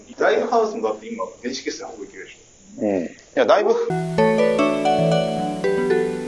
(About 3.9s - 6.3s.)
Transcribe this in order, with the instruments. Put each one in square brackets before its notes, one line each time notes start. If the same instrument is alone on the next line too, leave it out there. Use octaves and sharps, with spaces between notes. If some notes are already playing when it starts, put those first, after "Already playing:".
Already playing: [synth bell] E3 F#4
A3 A4 C#5
B4 D5
D4 C#5 E5
D5 F#5
E3
D5 F#5
F#3
G4 B4
B3
F#4 A4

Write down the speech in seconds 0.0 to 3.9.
ライブハウスもだって今、電子決済ほぼいけるでしうん。いや、だいぶ、